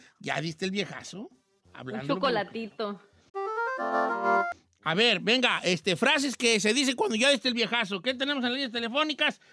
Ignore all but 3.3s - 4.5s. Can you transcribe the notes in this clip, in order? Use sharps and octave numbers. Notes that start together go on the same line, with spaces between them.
G4
A4
A#4
C5
A3 C4 F4 D5
D5
G3 A#3 F4 A#4
F5